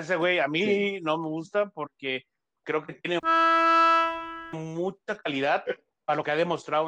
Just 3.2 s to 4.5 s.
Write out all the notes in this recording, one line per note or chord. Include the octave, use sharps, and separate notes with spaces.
E4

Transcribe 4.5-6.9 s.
mucha calidad para lo que ha demostrado